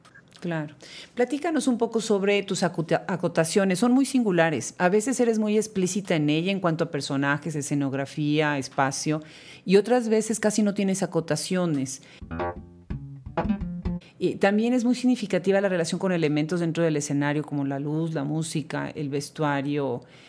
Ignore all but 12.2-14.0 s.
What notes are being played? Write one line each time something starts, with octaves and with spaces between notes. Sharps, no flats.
F2
E2
F2
F2
C#3
D3
E3
A3
G3
F3
F3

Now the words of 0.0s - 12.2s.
Claro. Platícanos un poco sobre tus acotaciones. Son muy singulares. A veces eres muy explícita en ella en cuanto a personajes, escenografía, espacio, y otras veces casi no tienes acotaciones.